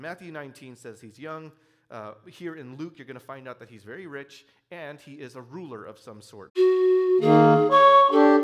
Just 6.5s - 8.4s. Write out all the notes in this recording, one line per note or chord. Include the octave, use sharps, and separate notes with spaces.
F#4
D#3 A#3 G#4
C#5 C#6
D4 G4 A4